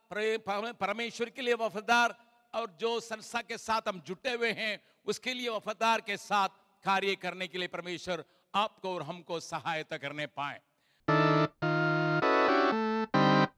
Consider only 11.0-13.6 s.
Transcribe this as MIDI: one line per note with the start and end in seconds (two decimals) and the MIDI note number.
11.08 11.45 51
11.08 11.45 62
11.08 11.45 64
11.08 11.45 69
11.62 12.19 51
11.62 12.19 65
12.22 12.48 61
12.22 12.48 64
12.22 12.48 66
12.22 12.48 69
12.22 12.48 71
12.22 12.48 75
12.48 12.71 61
12.48 12.71 62
12.48 12.71 64
12.48 12.71 66
12.48 12.71 67
12.72 13.04 57
13.14 13.44 50
13.14 13.44 55
13.14 13.44 60
13.14 13.44 63
13.14 13.44 79
13.14 13.44 83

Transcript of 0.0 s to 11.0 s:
परमेश्वर के लिए वफादार और जो संस्था के साथ हम जुटे हुए हैं, उसके लिए वफादार के साथ कार्य करने के लिए परमेश्वर आपको और हमको सहायता करने पाए।